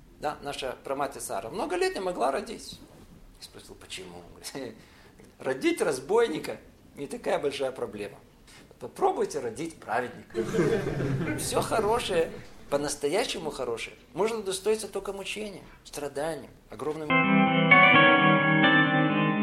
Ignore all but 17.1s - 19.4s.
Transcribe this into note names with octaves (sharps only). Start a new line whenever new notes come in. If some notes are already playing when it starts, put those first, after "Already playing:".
Already playing: E3 C4 C5
G3
E3
B3 C#5
D5
D#3 C#4 C#5
G3
D#3
C4 D4 D5
D#3
G#3